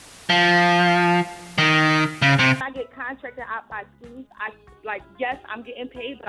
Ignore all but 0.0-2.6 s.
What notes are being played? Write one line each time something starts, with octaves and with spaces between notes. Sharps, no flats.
F3
D#3
C#3
C3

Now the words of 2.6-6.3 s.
I get contracted out by schools, I like yes, I'm getting paid, but